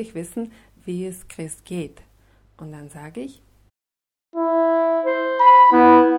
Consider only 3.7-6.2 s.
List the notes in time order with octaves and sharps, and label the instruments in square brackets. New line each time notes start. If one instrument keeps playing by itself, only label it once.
[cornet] E4
[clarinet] C5
[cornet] B5
[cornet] B3 [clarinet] E4